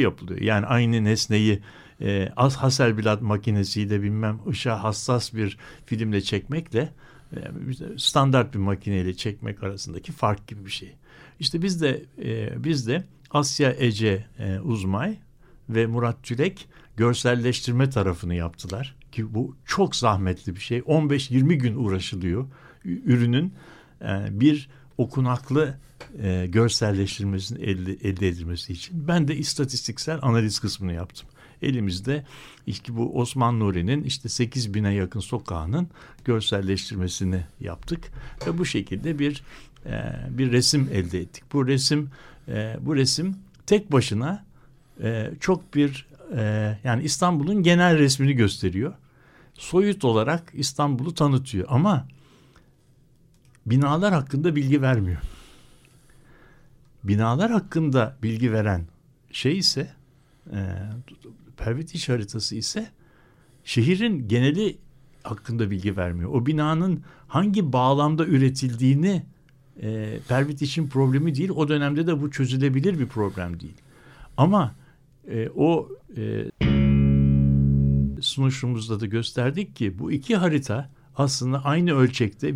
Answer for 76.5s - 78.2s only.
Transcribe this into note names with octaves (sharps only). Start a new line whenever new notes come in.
C#2 C#3